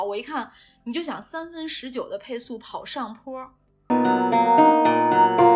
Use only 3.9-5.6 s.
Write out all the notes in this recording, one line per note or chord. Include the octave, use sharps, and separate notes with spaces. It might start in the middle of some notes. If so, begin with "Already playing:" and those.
Already playing: A#2 B3 D#4
F#3
A#3
D#4
A#2
F#3
A#3 F4